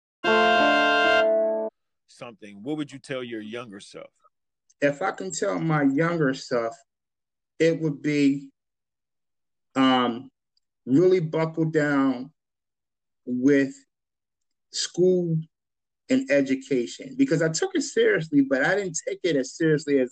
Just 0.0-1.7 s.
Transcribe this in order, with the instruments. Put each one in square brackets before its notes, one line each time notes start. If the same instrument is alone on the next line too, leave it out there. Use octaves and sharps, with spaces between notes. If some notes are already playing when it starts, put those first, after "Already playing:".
[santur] A3 F4 [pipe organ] C5 F5
[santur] D4 D#5 F#5
E4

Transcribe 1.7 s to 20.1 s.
something, what would you tell your younger self? If I can tell my younger self, it would be um, really buckle down with school and education because I took it seriously, but I didn't take it as seriously as